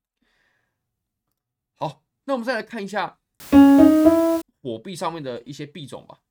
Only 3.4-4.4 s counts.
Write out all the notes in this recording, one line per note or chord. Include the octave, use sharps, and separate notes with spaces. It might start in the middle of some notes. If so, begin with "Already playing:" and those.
C#4
D#4
E4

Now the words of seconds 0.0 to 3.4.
好，那我们再来看一下